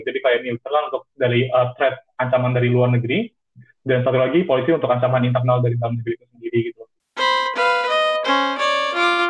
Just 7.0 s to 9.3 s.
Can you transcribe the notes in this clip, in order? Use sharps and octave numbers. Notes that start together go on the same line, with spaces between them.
C5 B5
B4 F5
D#5
C#4 C5
C#5 D5
F4 D6